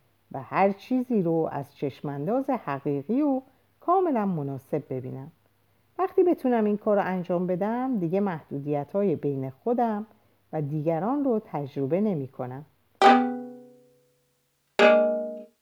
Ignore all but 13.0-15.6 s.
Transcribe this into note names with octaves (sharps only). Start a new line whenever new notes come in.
C#3 B3 G4
G#3 A#3 D4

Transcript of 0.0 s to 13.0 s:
و هر چیزی رو از چشمانداز حقیقی و کاملا مناسب ببینم. وقتی بتونم این کار رو انجام بدم دیگه محدودیت های بین خودم و دیگران رو تجربه نمی کنم.